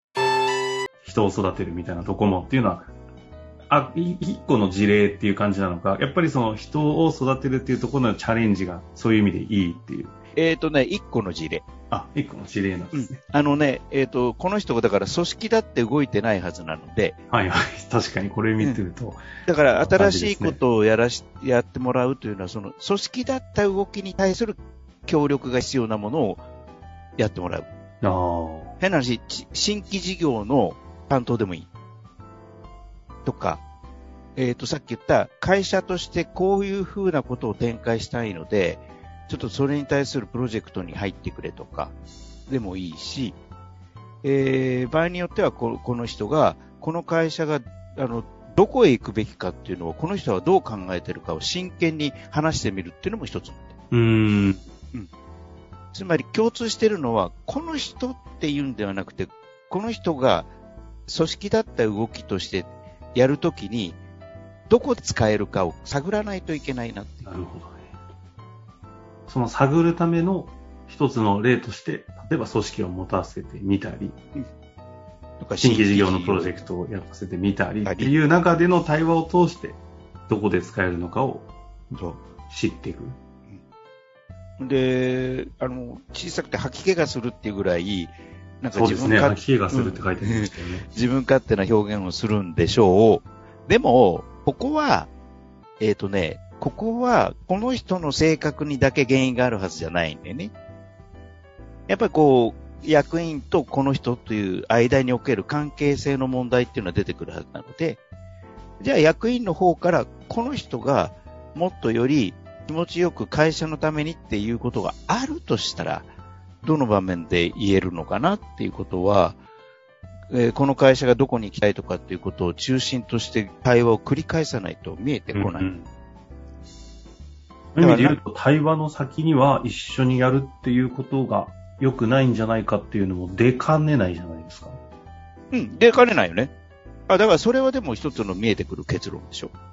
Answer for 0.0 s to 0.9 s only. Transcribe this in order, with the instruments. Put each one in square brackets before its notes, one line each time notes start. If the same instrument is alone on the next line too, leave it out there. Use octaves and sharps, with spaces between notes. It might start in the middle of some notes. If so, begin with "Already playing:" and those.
[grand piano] C3 [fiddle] A5
[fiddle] B5